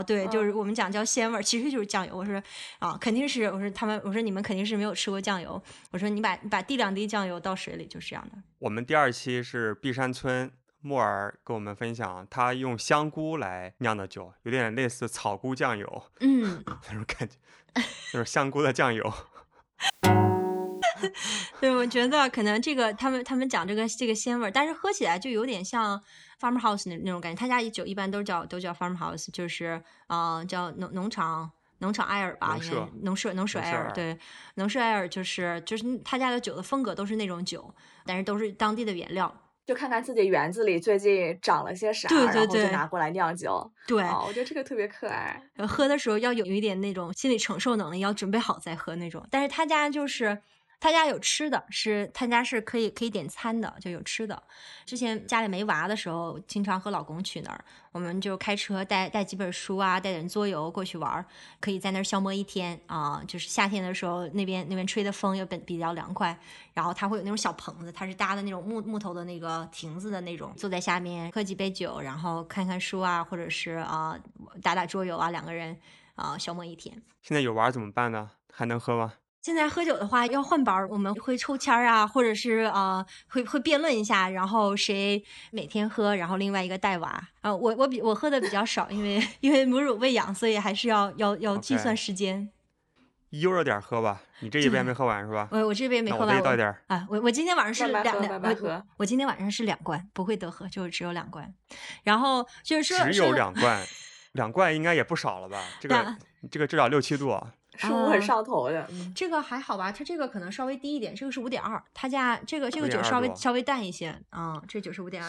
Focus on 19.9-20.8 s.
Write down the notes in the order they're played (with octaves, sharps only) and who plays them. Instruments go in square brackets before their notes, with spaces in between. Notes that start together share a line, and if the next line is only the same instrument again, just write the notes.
[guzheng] G#2 [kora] F#3